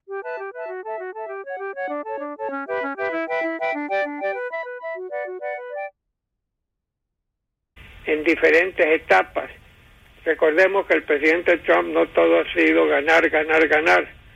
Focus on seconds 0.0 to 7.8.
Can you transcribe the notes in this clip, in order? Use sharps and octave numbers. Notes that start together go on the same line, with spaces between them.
G4
B4 E5 A5
G4
B4 E5 A5
F#4
A4 E5
F#4
A4 E5
G4
C#5 F#5
G4
C#5 F#5
D4
A4 C#5
D4
A4 C#5
C#4
G4 B4 E5
C#4
G4 B4 E5
E4
B4 E5 G5
E4
B4 E5 G5
D4
G4 D5 G5
D4
G4 D5 G5
B4
E5 B5
B4
E5 B5
F#4
B4 D5 F#5
F#4
B4 D5 F#5
B4
D5 G5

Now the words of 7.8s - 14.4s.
en diferentes etapas. Recordemos que el presidente Trump no todo ha sido ganar, ganar, ganar.